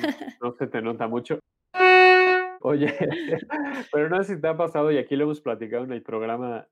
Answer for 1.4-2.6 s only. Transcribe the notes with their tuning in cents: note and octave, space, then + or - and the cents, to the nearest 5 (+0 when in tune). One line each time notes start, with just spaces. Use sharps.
F#4 -5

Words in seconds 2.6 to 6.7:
Oye, pero no sé si te ha pasado, y aquí lo hemos platicado en el programa